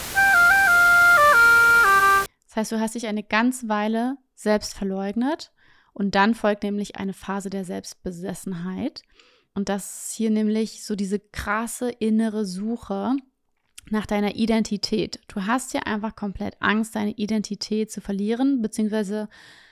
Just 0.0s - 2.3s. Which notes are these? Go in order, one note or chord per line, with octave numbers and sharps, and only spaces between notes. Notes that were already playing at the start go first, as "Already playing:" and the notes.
G5
F5
G5
F5
D5
A#4
G4
G4